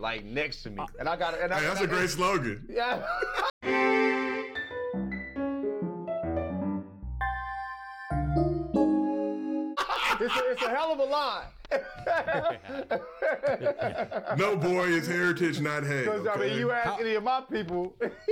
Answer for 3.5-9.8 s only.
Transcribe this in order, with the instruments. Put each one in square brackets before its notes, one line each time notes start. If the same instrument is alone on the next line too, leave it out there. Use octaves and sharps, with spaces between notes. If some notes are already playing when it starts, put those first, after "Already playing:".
[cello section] C4 G4 A4
[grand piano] A6
B4
C2
B6
C#4
G#3
F3
E5
E2
D5
F#2
G2
[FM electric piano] B1
G5 C6 G6 A6
C2 D3 F5
E4 F4 D#5
G#3 C4 D#4 G#4 C#5 G#5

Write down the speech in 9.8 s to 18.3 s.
it's, a, it's a hell of a line. No boy is heritage, not hate. Because I mean, you ask any of my people,